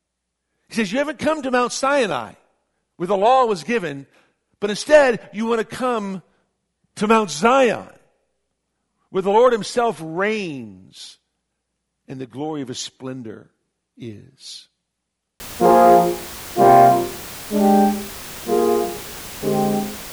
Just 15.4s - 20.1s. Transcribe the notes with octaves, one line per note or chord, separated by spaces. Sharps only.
F3 A#3 F4 G#4
C3 G3 A#3 F4
G#3 D4 G4
G3 A#3 F4 G#4
D3 G#3 C4 G4